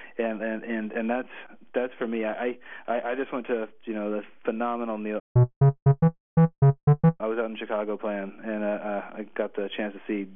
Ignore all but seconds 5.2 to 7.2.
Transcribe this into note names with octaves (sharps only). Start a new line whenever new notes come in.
B2
C#3
C#3
E3
E3
C#3
D3
E3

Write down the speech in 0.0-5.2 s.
and and and and that's that's for me. I I I just went to you know the phenomenal Neil.